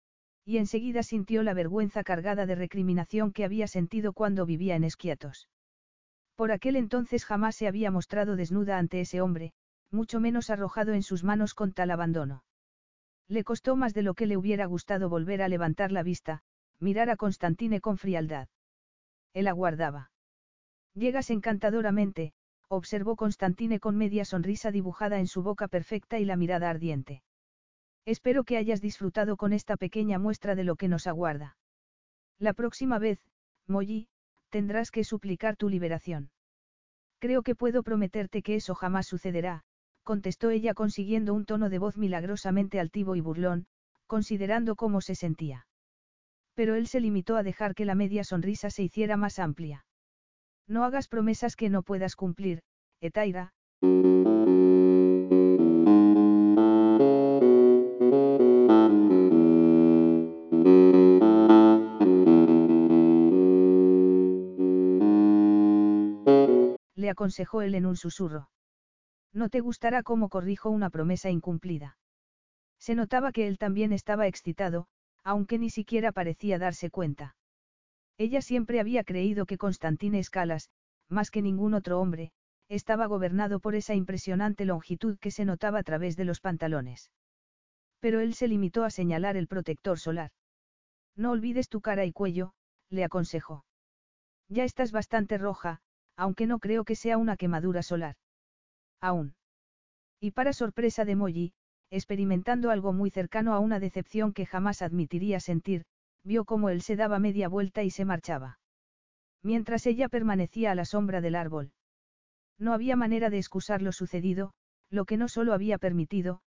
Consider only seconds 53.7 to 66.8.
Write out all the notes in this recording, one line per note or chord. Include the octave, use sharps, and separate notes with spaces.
F#2
F#2
A2
F#2
F#2
E2
G#2
G#2
A2
C#3
B2
B2
C#3
B2
A2
G#2
F#2
E2
E2
F#2
F#2
A2
A2
G#2
F#2
E2
E2
E2
E2
F#2
F#2
G#2
C#3
B2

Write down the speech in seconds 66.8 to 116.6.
le aconsejó él en un susurro. No te gustará cómo corrijo una promesa incumplida. Se notaba que él también estaba excitado, aunque ni siquiera parecía darse cuenta. Ella siempre había creído que Constantine Escalas, más que ningún otro hombre, estaba gobernado por esa impresionante longitud que se notaba a través de los pantalones. Pero él se limitó a señalar el protector solar. No olvides tu cara y cuello, le aconsejó. Ya estás bastante roja, aunque no creo que sea una quemadura solar. Aún. Y para sorpresa de Molly, experimentando algo muy cercano a una decepción que jamás admitiría sentir, vio cómo él se daba media vuelta y se marchaba. Mientras ella permanecía a la sombra del árbol. No había manera de excusar lo sucedido, lo que no solo había permitido,